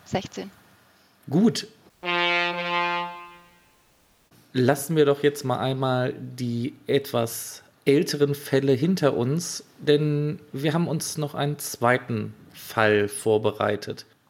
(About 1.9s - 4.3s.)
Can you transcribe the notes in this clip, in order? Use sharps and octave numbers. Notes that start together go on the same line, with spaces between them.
F3
F3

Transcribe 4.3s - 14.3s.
lassen wir doch jetzt mal einmal die etwas älteren Fälle hinter uns, denn wir haben uns noch einen zweiten Fall vorbereitet.